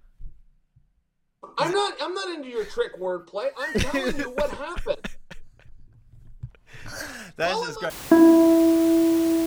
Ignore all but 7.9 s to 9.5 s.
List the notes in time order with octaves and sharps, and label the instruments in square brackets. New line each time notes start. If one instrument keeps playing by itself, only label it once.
[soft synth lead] E4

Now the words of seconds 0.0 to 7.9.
I'm not. I'm not into your trick wordplay. I'm telling you what happened. That Call him great.